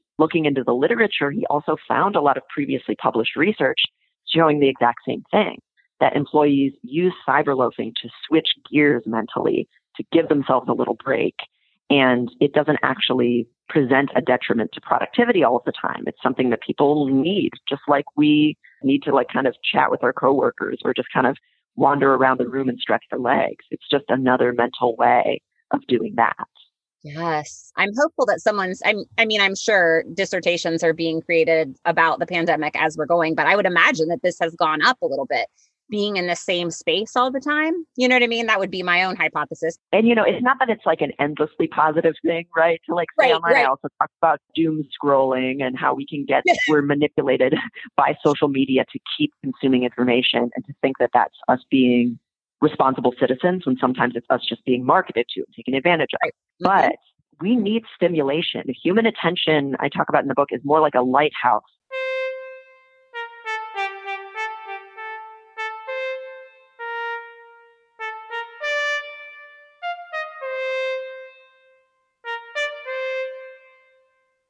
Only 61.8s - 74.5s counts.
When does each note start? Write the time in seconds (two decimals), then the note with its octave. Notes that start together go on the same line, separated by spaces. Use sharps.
61.93 C5
63.14 A#4
63.46 A4
63.76 G4
64.06 G4
64.36 A4
64.67 G4
64.97 A4
65.58 A4
65.88 C5
66.80 A#4
68.00 A4
68.31 A#4
68.62 D5
69.83 F5
70.13 D#5
70.43 C5
72.25 A#4
72.55 D5
72.87 C5